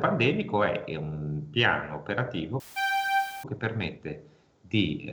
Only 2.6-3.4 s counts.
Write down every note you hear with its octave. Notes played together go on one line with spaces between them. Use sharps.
G5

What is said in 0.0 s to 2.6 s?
pandemico è, è, un piano operativo